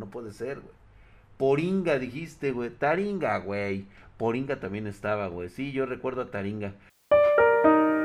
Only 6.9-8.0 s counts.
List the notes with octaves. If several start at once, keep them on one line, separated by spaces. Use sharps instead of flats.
D5
A#4
D#4